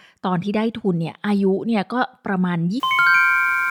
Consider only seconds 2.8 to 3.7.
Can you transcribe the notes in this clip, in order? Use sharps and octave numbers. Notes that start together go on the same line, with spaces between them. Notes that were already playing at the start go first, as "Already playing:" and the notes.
C6
C#7
F6
G6
D7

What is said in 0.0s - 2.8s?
ตอนที่ได้ทุนเนี่ยอายุเนี่ยก็ประมาณ